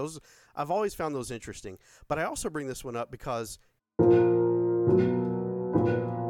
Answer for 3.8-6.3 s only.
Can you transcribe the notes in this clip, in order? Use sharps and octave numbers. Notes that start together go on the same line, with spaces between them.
A#2 F3 A#4
B2 F#3
A#2 F3 B4